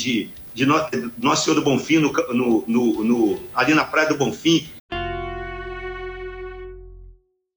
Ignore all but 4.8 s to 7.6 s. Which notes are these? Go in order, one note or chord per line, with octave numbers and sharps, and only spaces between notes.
F1 F4 F#4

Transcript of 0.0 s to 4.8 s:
de de Nosso Senhor do Bonfim, no, no, no, no, ali na Praia do Bonfim,